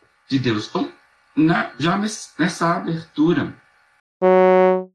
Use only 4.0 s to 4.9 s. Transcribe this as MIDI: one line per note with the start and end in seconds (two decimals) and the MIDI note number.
4.23 4.79 54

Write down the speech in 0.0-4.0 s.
de Deus. Então, na, já nessa abertura,